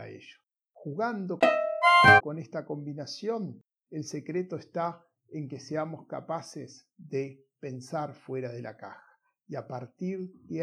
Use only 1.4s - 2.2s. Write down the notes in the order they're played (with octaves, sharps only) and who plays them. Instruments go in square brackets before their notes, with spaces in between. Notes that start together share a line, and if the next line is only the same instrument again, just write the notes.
[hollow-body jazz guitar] D#5 E5
[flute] F5 [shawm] C6
[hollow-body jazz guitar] C#2 G#2 [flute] G5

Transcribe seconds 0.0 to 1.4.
a ello. Jugando